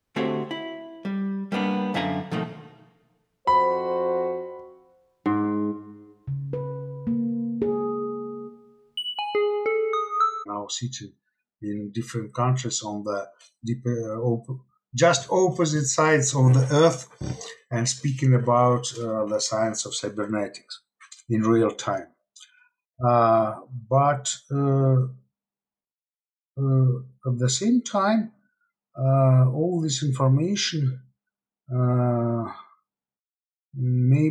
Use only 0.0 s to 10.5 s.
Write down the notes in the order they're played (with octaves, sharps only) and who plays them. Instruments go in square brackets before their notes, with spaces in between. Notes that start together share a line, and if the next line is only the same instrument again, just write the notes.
[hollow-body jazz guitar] D3 A3 C4 F#4 G4 C#5
E4
G3
G3 A#3 B3 D4
F#2 D3 E5 F5 G#5 A#5
B2 D#3 F3 A3 A#3
[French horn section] F2 F#4 C5 [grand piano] B5
[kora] G#2
[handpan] C#3
B4
A#3
G#4
[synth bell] F#7
G#5
G#4
A4
D#6
E6